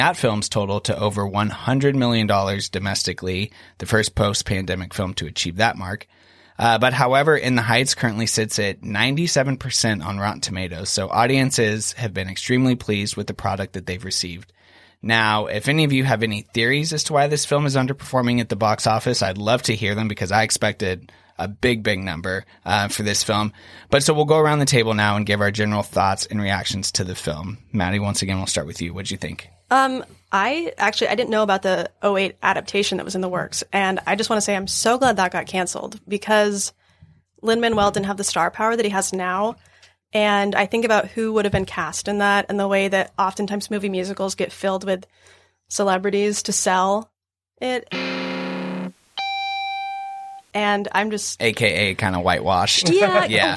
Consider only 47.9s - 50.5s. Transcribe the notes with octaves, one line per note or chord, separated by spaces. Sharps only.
F#3 C4
G5